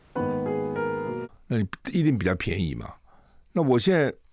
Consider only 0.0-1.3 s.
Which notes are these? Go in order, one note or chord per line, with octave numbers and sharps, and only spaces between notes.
G#2 D#3 A#3 B3 B4
G#4
A#4
B2 F#3 A#3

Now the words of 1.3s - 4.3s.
那你一定比较便宜嘛。那我现在